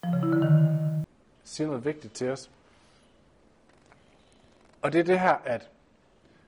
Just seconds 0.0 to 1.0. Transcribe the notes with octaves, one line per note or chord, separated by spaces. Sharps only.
F3
C#3
E4
D3
D#3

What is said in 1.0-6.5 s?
siger noget vigtigt til os. Og det er det her, at